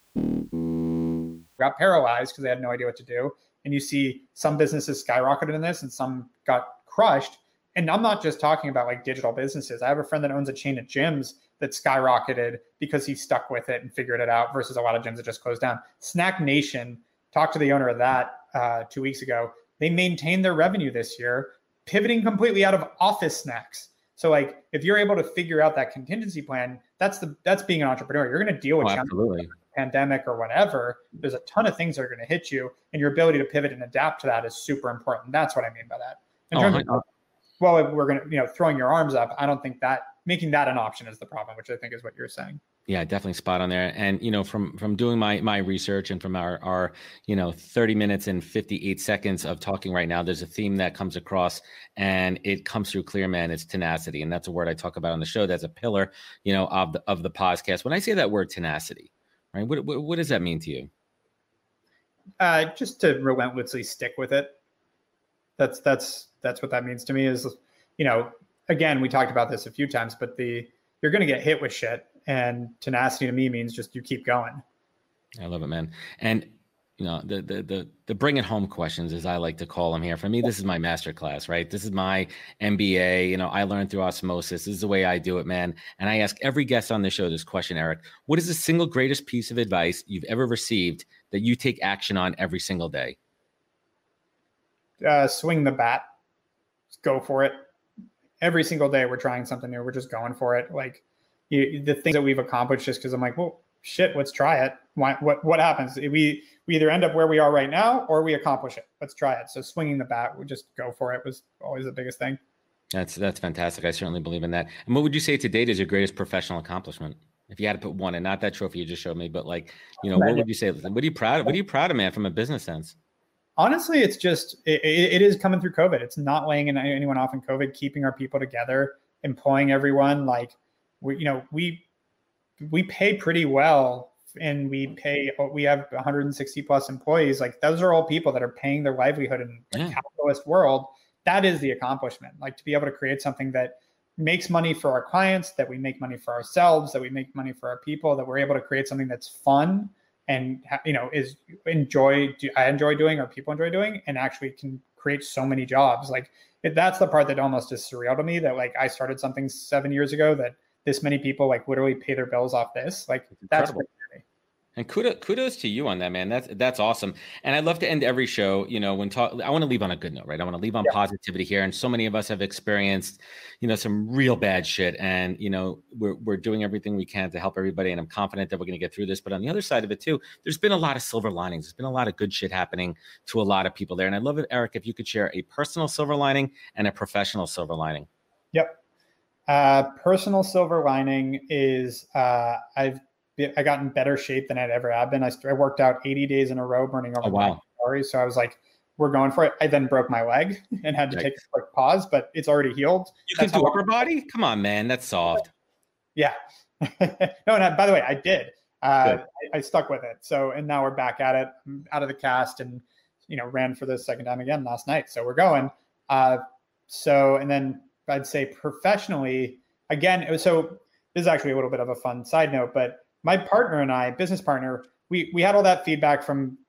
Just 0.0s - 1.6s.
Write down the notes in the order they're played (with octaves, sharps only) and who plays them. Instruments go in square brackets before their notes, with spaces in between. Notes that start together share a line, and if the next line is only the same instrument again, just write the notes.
[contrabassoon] D#1
E2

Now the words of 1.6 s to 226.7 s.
got paralyzed because they had no idea what to do and you see some businesses skyrocketed in this and some got crushed. And I'm not just talking about like digital businesses. I have a friend that owns a chain of gyms that skyrocketed because he stuck with it and figured it out versus a lot of gyms that just closed down. SnackNation, talked to the owner of that uh, two weeks ago. They maintained their revenue this year, pivoting completely out of office snacks. So like if you're able to figure out that contingency plan, that's the that's being an entrepreneur. You're going to deal with oh, absolutely pandemic or whatever, there's a ton of things that are going to hit you, and your ability to pivot and adapt to that is super important. That's what I mean by that. In oh, terms oh, of, well, we're going to, you know, throwing your arms up, I don't think that making that an option is the problem, which I think is what you're saying. Yeah, definitely spot on there. And you know, from from doing my my research and from our our you know 30 minutes and 58 seconds of talking right now, there's a theme that comes across, and it comes through clear, man. It's tenacity, and that's a word I talk about on the show. That's a pillar, you know, of the of the podcast. When I say that word tenacity, right? What, what, what does that mean to you? Uh, just to relentlessly stick with it. That's that's that's what that means to me. Is you know, again, we talked about this a few times, but the you're going to get hit with shit, and tenacity to me means just you keep going. I love it, man. And you know the the the the bring it home questions as i like to call them here. For me this is my master class right? This is my mba you know i learned through osmosis. This is the way i do it man. And i ask every guest on the show this question Erik. What is the single greatest piece of advice you've ever received that you take action on every single day? Uh, swing the bat. Just go for it. Every single day we're trying something new. We're just going for it. Like you, the things that we've accomplished just because i'm like well shit, let's try it. What, what, what happens? We, we either end up where we are right now or we accomplish it. Let's try it. So swinging the bat, we just go for it was always the biggest thing. That's, that's fantastic. I certainly believe in that. And what would you say to date is your greatest professional accomplishment? If you had to put one and not that trophy you just showed me, but like, you know, what would you say? What are you proud of? What are you proud of, man, from a business sense? Honestly, it's just, it, it is coming through COVID. It's not laying anyone off in COVID, keeping our people together, employing everyone. Like we, you know, we, we pay pretty well and we mm-hmm. pay we have 160 plus employees. Like those are all people that are paying their livelihood in a yeah. capitalist world. That is the accomplishment like to be able to create something that makes money for our clients that we make money for ourselves that we make money for our people that we're able to create something that's fun and you know is enjoy i enjoy doing or people enjoy doing and actually can create so many jobs. Like that's the part that almost is surreal to me that like i started something seven years ago that this many people like literally pay their bills off this. Like that's and kudos, kudos to you on that, man. That's that's awesome. And I'd love to end every show, you know, when talk. I want to leave on a good note, right? I want to leave on yeah. positivity here. And so many of us have experienced, you know, some real bad shit. And you know, we're we're doing everything we can to help everybody. And I'm confident that we're going to get through this. But on the other side of it too, there's been a lot of silver linings. There's been a lot of good shit happening to a lot of people there. And I'd love it, Erik, if you could share a personal silver lining and a professional silver lining. Yep. Uh, personal silver lining is uh, I've been, I got in better shape than I'd ever have been. I, I worked out 80 days in a row, burning over oh, wow. calories. So I was like we're going for it. I then broke my leg and had to take a quick pause, but it's already healed. You That's can do upper body? Come on, man. That's soft. Yeah. no, and I, by the way, I did. Uh, I, I, stuck with it. So, and now we're back at it. I'm out of the cast and, you know, ran for the second time again last night. So we're going. Uh, so, and then I'd say professionally, again, was so this is actually a little bit of a fun side note, but my partner and I, business partner, we we had all that feedback from